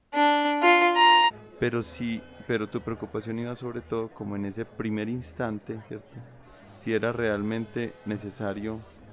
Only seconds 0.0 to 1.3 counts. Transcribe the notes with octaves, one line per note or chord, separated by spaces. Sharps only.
D4
F4
A#5